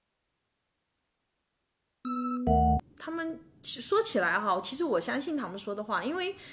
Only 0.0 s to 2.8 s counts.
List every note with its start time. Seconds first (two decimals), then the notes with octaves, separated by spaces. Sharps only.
2.05 B3 E6
2.47 D2 D#3 A3 F#5